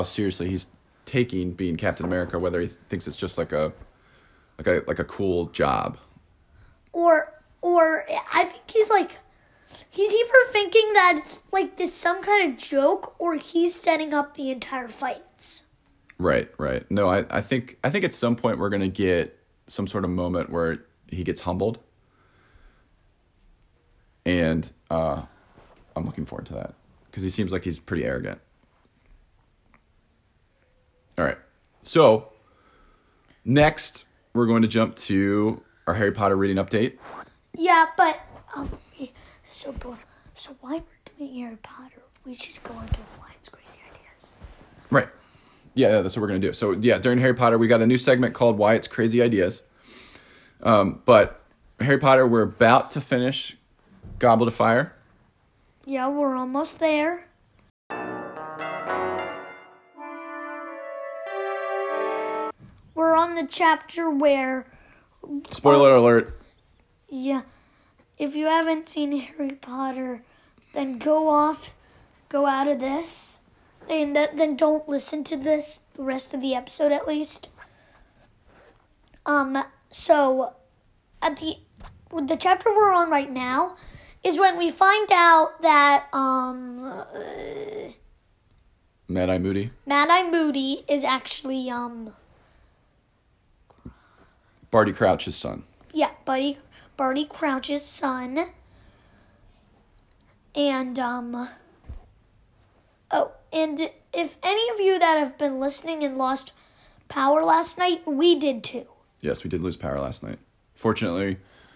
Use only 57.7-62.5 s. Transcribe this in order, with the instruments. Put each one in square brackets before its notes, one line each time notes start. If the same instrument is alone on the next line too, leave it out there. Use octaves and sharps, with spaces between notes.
[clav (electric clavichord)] B1 A#2 D3 A5
D#3
D#3 F#3 E5 F5
F#2 B2 E3 F#3 G3
D4 F5
[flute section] D4 C6 [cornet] E4
[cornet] C#5 [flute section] D5 E5
[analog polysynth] G4 [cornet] C#5
[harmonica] D#4 A4 C#6